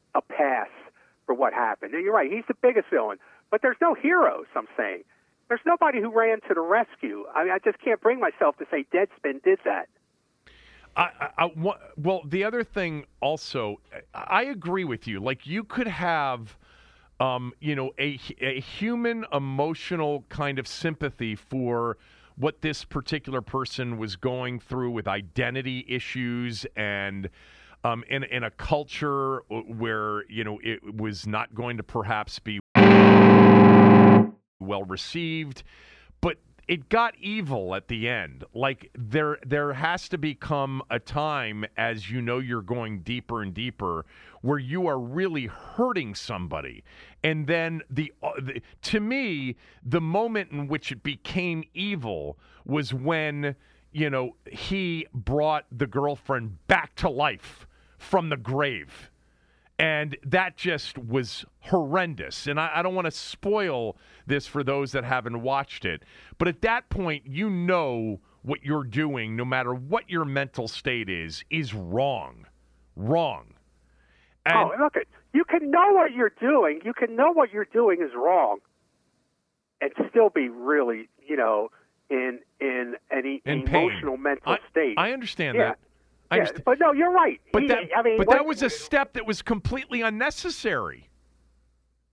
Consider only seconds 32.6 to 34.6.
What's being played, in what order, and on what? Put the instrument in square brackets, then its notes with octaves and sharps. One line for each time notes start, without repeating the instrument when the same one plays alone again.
[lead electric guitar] A2 G3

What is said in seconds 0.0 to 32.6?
a pass for what happened. And you're right, he's the biggest villain. But there's no heroes, I'm saying. There's nobody who ran to the rescue. I mean, I just can't bring myself to say Deadspin did that. I, I, I, well, the other thing also, I agree with you. Like, you could have, um, you know, a, a human emotional kind of sympathy for what this particular person was going through with identity issues and um, in in a culture where you know it was not going to perhaps be